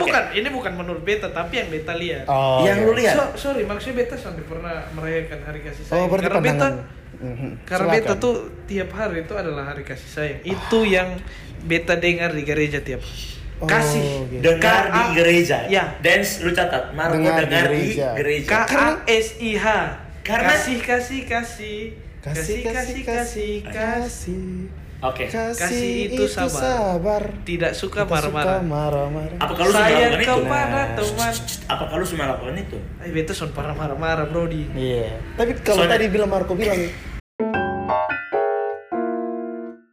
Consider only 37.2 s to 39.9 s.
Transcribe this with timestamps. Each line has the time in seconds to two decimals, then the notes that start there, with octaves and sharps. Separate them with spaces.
37.40 A3
37.54 C#2 F#2 G5 B5 G6 E7
37.89 D#5 F5 G5 A5 B5 C#6
38.09 F6 F#6 A6 B6 D#7
38.32 G#4 A#4 C#5 E5 G5
38.92 A#3 E4 F4